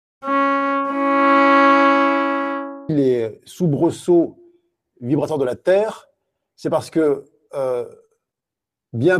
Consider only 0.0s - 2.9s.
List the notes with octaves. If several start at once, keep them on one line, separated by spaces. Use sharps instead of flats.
C#4
C#4 E4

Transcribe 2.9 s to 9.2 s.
les soubresauts vibratoires de la Terre, c'est parce que euh, bien